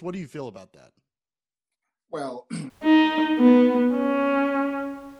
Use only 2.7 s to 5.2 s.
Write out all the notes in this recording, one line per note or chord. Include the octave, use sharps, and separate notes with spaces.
D#4
B3
C#4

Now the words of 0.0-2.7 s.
What do you feel about that? Well,